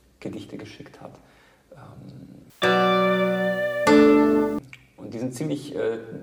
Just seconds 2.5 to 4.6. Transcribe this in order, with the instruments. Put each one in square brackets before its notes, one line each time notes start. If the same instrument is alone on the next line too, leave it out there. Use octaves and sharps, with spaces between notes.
[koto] B2 [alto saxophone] F#3 [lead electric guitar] D5
[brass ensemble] G1 A3 [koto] D4 [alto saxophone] A4